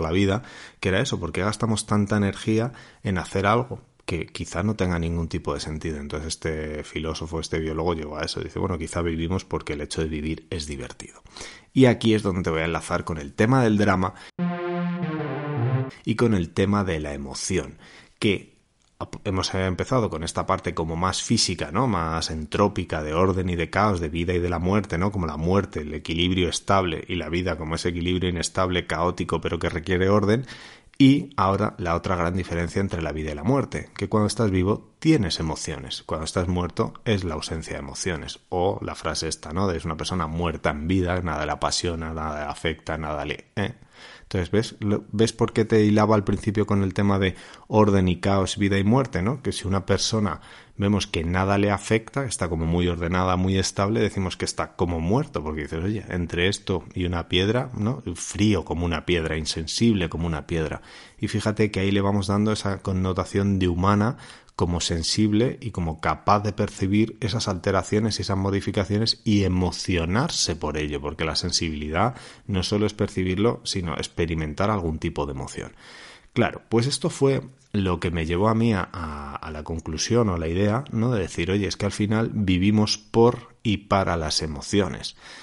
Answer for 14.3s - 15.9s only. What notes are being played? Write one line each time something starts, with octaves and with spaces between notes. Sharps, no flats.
F3
D#3
D3
C3
D3
A#2
C3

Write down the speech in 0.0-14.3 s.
la vida, que era eso, porque gastamos tanta energía en hacer algo que quizá no tenga ningún tipo de sentido. Entonces este filósofo, este biólogo llegó a eso. Dice, bueno, quizá vivimos porque el hecho de vivir es divertido. Y aquí es donde te voy a enlazar con el tema del drama